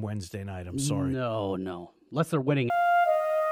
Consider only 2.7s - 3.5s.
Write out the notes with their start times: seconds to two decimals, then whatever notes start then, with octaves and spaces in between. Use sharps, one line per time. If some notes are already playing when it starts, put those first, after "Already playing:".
Already playing: F5
3.06 D#5